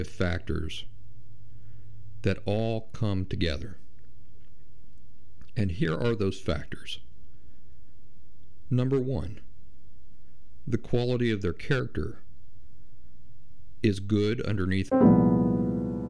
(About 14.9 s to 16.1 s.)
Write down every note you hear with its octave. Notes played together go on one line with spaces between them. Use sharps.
C4
C2 A#2 F3 G#3 B3